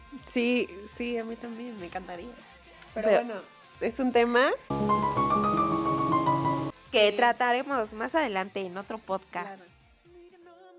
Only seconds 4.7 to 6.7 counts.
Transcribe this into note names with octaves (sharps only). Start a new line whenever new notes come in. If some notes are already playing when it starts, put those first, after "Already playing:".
Already playing: C#2 D6
G#3
C6
G#3 B5
C#2 C#6
G#3 D6
D#6
E3 D6
E3 C#6
C#6
C#3
C#6
E3 C6
C#3 B5
C#3 B5